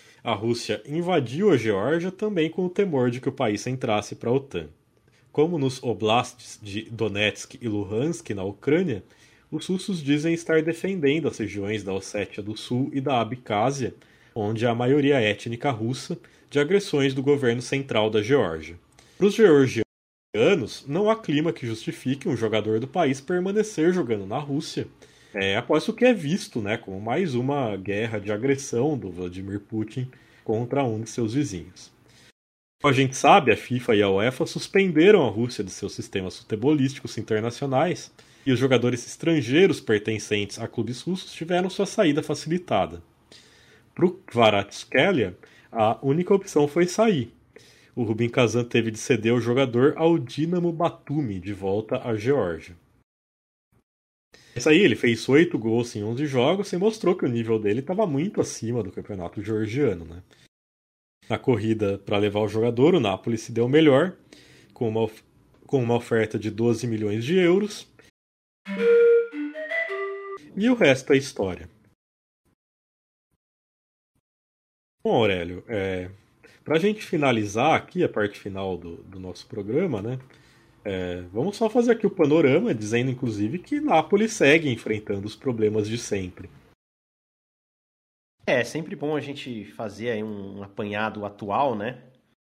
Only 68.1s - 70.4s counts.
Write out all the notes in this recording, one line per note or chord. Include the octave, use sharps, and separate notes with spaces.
G3
A#4
D4
D#5
E5
G4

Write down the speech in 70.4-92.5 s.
e o resto é história. Bom, Aurélio, é, para a gente finalizar aqui a parte final do, do nosso programa, né? É, vamos só fazer aqui o panorama, dizendo inclusive que Nápoles segue enfrentando os problemas de sempre. É, sempre bom a gente fazer aí um, apanhado atual, né?